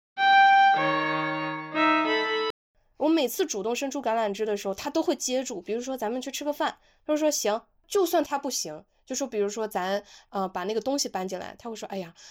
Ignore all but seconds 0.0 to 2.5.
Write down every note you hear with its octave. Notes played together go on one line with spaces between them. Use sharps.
G5
D#3 C#5
D#4 E5
A4 B5